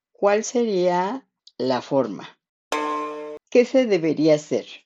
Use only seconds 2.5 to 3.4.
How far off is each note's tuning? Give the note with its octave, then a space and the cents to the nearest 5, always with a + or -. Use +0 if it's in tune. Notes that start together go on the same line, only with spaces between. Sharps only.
D3 +40